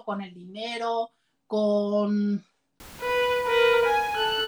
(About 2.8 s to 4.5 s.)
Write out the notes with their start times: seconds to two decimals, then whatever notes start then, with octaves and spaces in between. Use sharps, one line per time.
3.01 B4
3.46 A#4 B4
3.86 G#5
4.15 A4 F#6